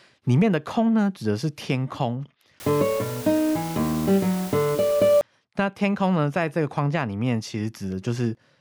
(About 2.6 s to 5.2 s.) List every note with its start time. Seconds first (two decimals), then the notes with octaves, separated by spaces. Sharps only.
2.66 D3
2.81 C#5
3.00 B2
3.26 D#4
3.55 E3
3.76 D#2
4.07 G3
4.22 F#3
4.53 D3
4.79 D5
5.01 D5